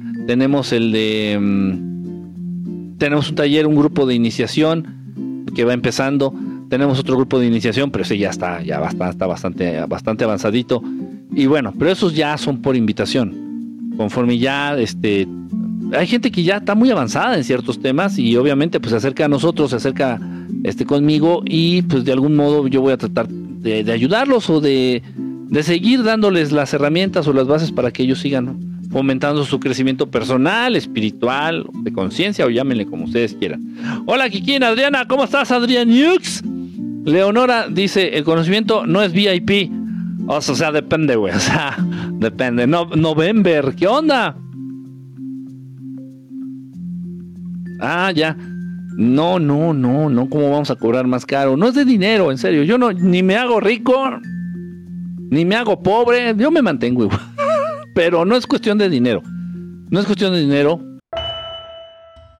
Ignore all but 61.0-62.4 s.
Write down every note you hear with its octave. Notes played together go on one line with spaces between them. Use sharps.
E5 F#7